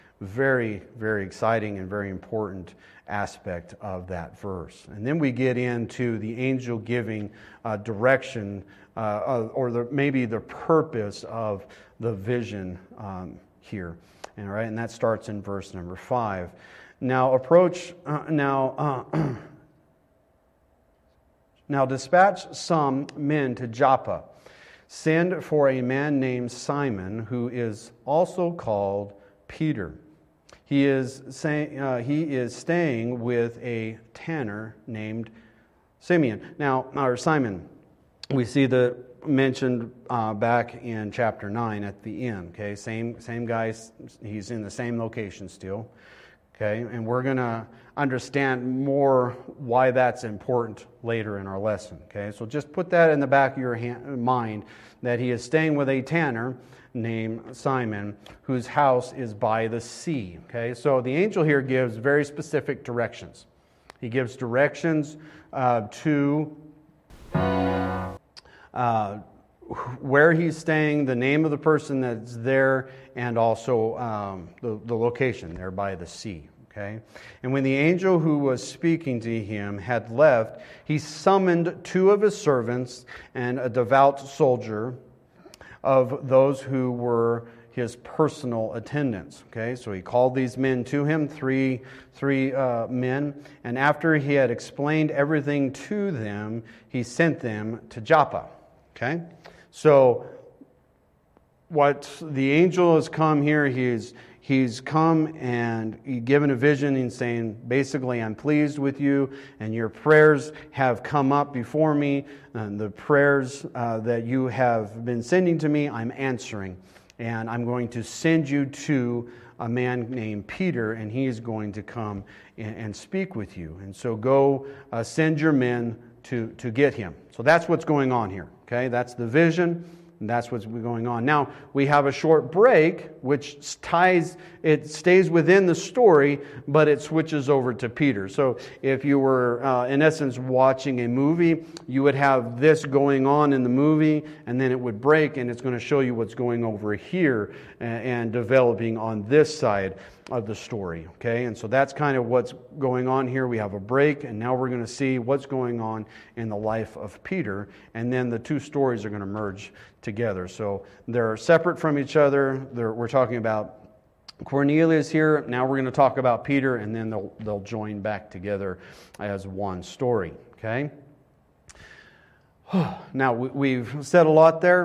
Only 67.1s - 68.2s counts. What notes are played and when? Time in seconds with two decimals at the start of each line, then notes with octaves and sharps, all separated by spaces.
67.34 F#2 C#4 F4 B4 F#5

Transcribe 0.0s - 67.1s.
Very, very exciting and very important aspect of that verse. And then we get into the angel giving uh, direction uh, or the, maybe the purpose of the vision um, here. And, right, and that starts in verse number five. Now, approach, uh, now, uh, now dispatch some men to Joppa. Send for a man named Simon, who is also called Peter. He is, say, uh, he is staying with a tanner named Simeon. Now, or Simon, we see the mentioned uh, back in chapter 9 at the end. Okay, same, same guy, he's in the same location still. Okay, and we're going to understand more why that's important later in our lesson. Okay, so just put that in the back of your hand, mind that he is staying with a tanner named Simon, whose house is by the sea. Okay, so the angel here gives very specific directions. He gives directions uh, to